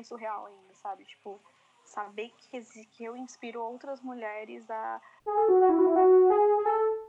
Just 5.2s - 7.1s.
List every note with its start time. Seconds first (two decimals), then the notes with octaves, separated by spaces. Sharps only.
5.26 G#4
5.37 A4
5.49 F#4
5.61 F#4
5.69 E4
5.79 F#4
5.87 E4
5.96 F#4
6.30 G#4
6.57 G#4
6.66 A4